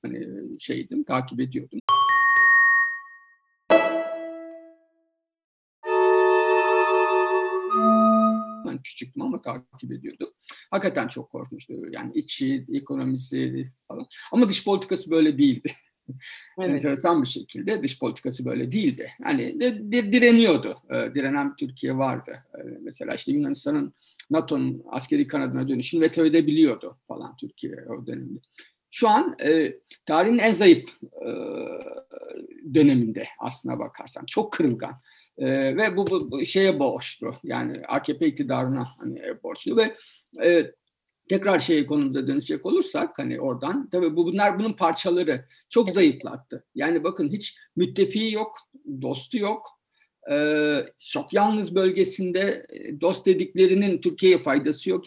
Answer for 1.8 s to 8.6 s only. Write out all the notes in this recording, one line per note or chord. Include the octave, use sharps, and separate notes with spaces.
C#6
A#6
A#6
E4 E5
F#4 A4 D#5 A5 A#5
A3 D#6